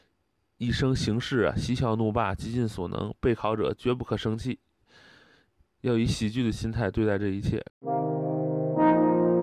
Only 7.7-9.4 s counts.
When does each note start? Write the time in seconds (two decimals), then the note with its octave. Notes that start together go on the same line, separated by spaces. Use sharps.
7.83 C3 D#3 A#3
8.75 A#2 F3 D#4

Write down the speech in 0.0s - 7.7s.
一生行事啊嬉笑怒骂，极尽所能，备考者绝不可生气，要以喜剧的心态对待这一切。